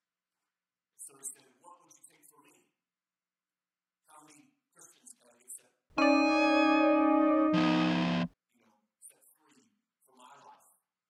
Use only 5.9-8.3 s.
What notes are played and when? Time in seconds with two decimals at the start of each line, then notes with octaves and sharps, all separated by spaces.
5.98 C#4 D#4 D5 G#5
7.53 F3 B3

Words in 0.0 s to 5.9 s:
So he said, What would you take for me? How many Christians can I get set,